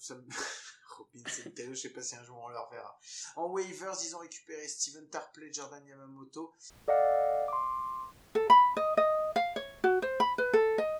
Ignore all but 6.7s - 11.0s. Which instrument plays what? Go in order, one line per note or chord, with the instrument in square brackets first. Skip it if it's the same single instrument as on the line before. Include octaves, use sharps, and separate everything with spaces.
[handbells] A4 D5 D#5 F5 F#5
C6 D6
[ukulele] A4
B5
D#5
D#5
F5
C#5
F#4
C5
B5
B4
A4
D#5